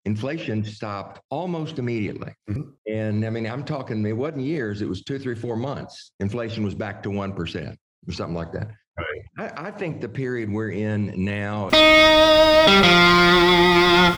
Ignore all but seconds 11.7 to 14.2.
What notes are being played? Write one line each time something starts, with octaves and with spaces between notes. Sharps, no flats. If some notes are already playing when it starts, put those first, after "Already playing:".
D#4
G3
F3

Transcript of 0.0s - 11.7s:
inflation stopped almost immediately. Mm-hmm. And I mean, I'm talking, it wasn't years, it was two, three, four months. Inflation was back to 1% or something like that. I, I think the period we're in now